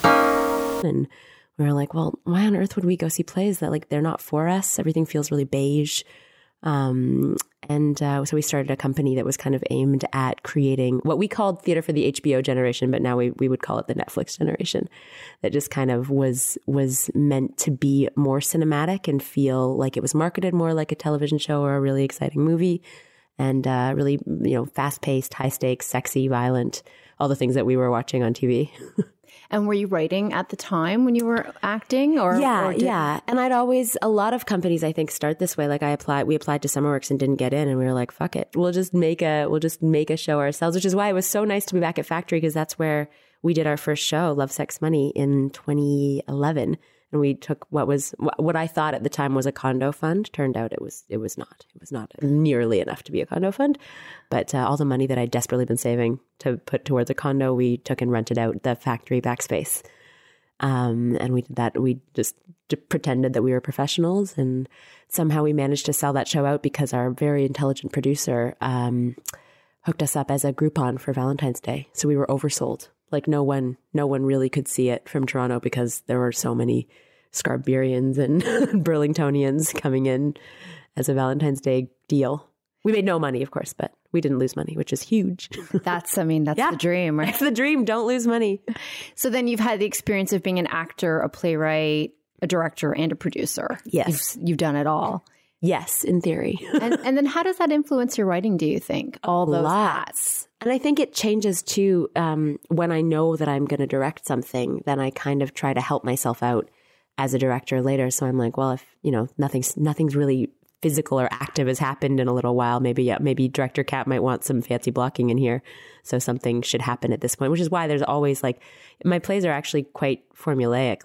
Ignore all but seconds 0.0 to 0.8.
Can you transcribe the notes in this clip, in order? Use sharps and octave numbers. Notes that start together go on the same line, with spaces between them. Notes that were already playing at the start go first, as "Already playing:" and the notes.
A#3 C#4 D#4